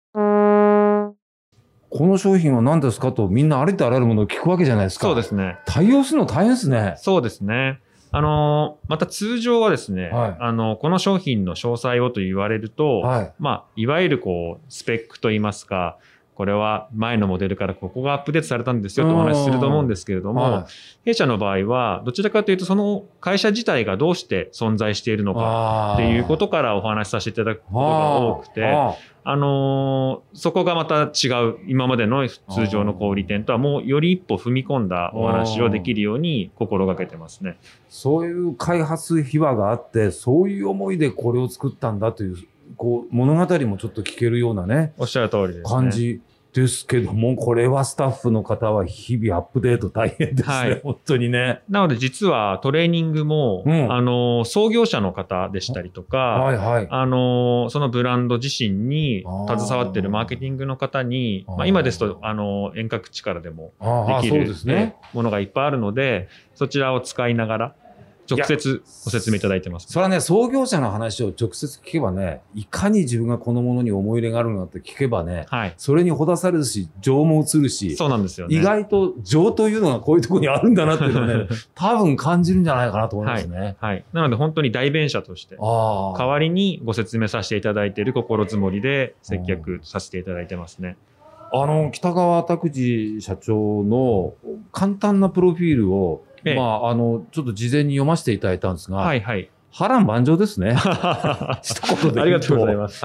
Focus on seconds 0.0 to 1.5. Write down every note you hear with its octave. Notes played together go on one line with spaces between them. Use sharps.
G#3